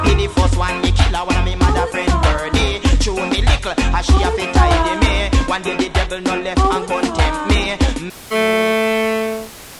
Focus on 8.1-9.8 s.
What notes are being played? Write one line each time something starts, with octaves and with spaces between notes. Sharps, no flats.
A#2 F#3 A3